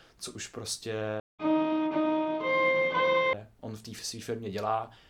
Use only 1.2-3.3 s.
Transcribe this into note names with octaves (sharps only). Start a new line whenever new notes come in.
D#4
D#4
C5
C5